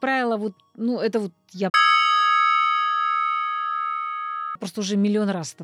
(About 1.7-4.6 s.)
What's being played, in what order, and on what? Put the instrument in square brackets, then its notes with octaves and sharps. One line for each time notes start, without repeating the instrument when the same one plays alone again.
[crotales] D#6 E6 G#6 C#7